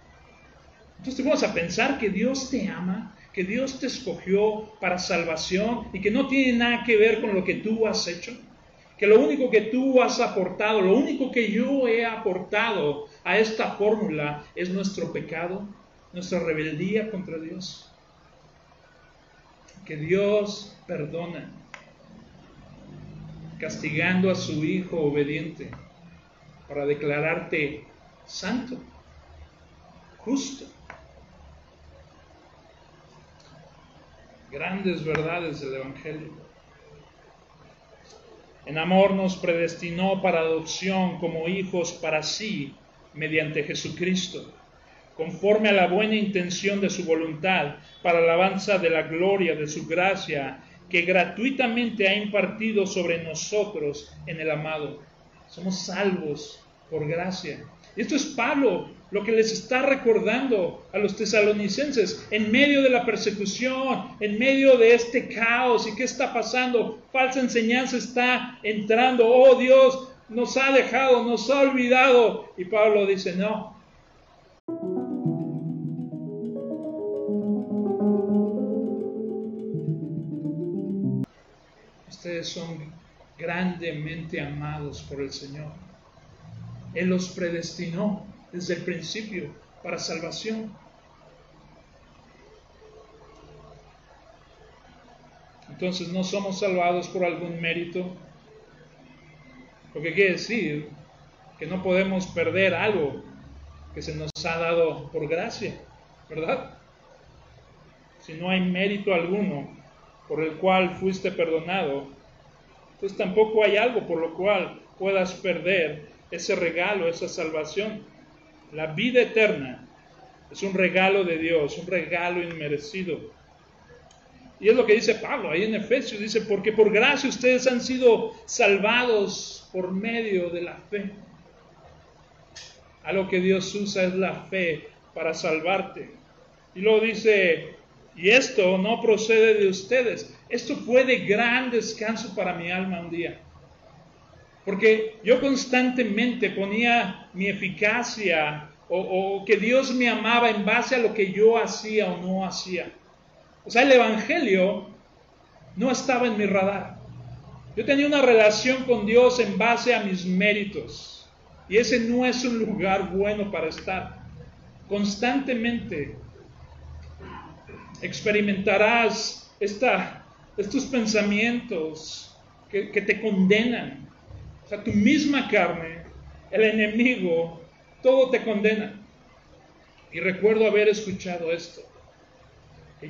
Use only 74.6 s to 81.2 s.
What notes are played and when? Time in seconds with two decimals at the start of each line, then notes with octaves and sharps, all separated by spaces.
74.68 E4
74.82 F#3
74.96 B3
75.10 D4
75.25 E3
75.40 D4
75.55 B3
75.69 B3
75.84 E3
75.98 B3
76.12 D#4
76.27 G#4
76.41 A#3
76.56 C#5
76.70 D#4
76.84 D#4
76.98 G#4
77.14 C#5
77.28 G#3
77.41 G#3
77.56 B3
77.70 G#3
77.86 G4
78.00 G#3
78.14 G4
78.28 G#3
78.42 A3
78.57 C4
78.72 A3
78.87 G4
79.00 G4
79.15 A3
79.30 G4
79.44 A3
79.58 A3
79.73 E3
79.87 E3
80.02 D4
80.17 E3
80.31 D4
80.45 D4
80.60 F4
80.73 G3
80.89 G3
81.03 C3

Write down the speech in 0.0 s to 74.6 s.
Entonces vamos a pensar que Dios te ama, que Dios te escogió para salvación y que no tiene nada que ver con lo que tú has hecho. Que lo único que tú has aportado, lo único que yo he aportado a esta fórmula es nuestro pecado, nuestra rebeldía contra Dios. Que Dios perdona castigando a su hijo obediente para declararte santo, justo. Grandes verdades del Evangelio. En amor nos predestinó para adopción como hijos para sí mediante Jesucristo, conforme a la buena intención de su voluntad, para alabanza de la gloria de su gracia que gratuitamente ha impartido sobre nosotros en el amado. Somos salvos por gracia. Esto es Pablo lo que les está recordando a los tesalonicenses en medio de la persecución, en medio de este caos. ¿Y qué está pasando? Falsa enseñanza está entrando. Oh Dios, nos ha dejado, nos ha olvidado. Y Pablo dice, no,